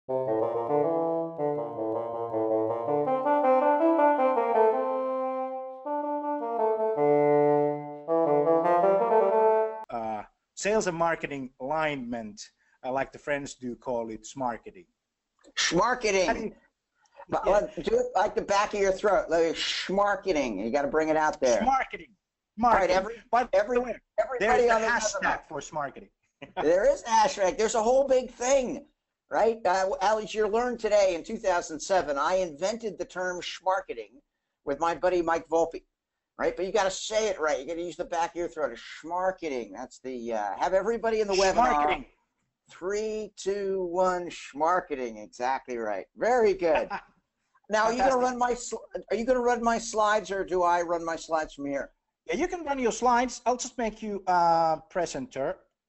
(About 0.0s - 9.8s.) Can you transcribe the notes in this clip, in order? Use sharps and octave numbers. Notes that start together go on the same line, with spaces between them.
C3
A2
A#2
A#2
D3
E3
D3
A#2
A2
A#2
A#2
A2
A2
A#2
D3
C4
D4
C4
D4
E4
D4
C4
A#3
A3
C4
D4
D4
D4
A#3
A3
A3
D3
E3
D3
E3
F3
G3
A#3
A3
G3
A3